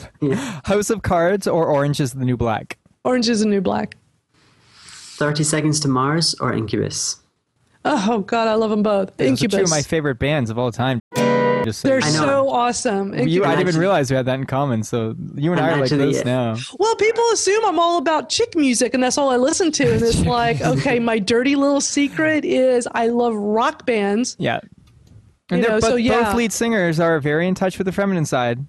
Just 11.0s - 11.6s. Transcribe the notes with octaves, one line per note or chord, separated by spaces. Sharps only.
C#3 E3 G3 A#3 D#4 B4